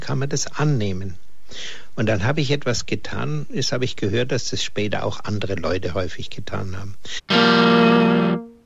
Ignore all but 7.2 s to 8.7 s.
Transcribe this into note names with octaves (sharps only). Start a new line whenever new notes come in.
F3 G3 A#3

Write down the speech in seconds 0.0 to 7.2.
Kann man das annehmen? Und dann habe ich etwas getan, das habe ich gehört, dass das später auch andere Leute häufig getan haben.